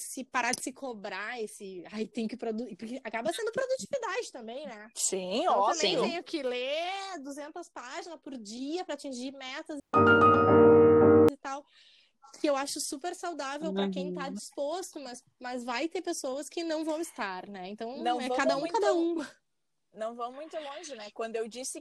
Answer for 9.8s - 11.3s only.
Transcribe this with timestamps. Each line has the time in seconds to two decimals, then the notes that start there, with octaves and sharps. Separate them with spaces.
9.93 G2 D#3 A#3 D#6
10.07 F6
10.21 D#6
10.34 D#6
10.48 G2 D#3 A#3
11.01 G2 D#3 A#3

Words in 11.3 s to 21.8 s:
e tal que eu acho super saudável uhum. para quem está disposto, mas, mas vai ter pessoas que não vão estar, né? Então não é cada um, muito, cada um. Não vão muito longe, né? Quando eu disse